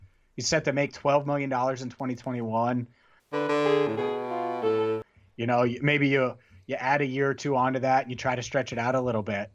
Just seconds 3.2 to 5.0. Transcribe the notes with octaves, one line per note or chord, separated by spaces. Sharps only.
D3 B4
D3
G#4
A2
B2 G#4
F4
A2 A4